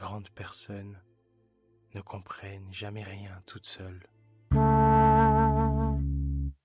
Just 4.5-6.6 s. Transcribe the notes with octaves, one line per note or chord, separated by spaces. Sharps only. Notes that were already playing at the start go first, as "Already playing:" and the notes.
C#2 C#3 A3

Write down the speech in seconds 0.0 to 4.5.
grandes personnes ne comprennent jamais rien toutes seules